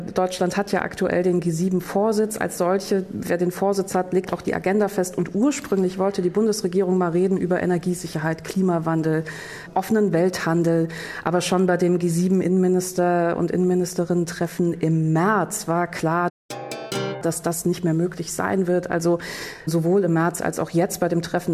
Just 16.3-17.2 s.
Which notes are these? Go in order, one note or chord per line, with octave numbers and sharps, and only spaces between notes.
D2 C3 D#3
A3
D2 C3 D#3 G3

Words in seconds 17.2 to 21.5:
dass das nicht mehr möglich sein wird. Also sowohl im März als auch jetzt bei dem Treffen